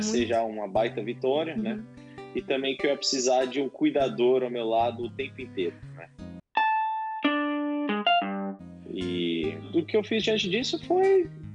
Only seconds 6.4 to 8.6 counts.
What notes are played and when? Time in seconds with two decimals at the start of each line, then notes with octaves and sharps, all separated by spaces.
6.57 A5
7.25 D4
7.89 G#3
8.07 F5
8.22 G2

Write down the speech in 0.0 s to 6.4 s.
ser já uma baita vitória, né? uhum. né? E também que eu ia precisar de um cuidador ao meu lado o tempo inteiro, né?